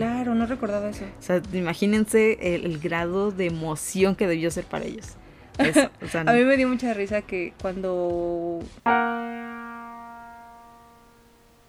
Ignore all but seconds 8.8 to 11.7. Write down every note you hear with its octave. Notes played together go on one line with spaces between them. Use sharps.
A#3 A#4 F#5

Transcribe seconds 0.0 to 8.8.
Claro, no recordaba eso. o sea, imagínense el, el grado de emoción que debió ser para ellos. Es- o sea, A mí me dio mucha risa que cuando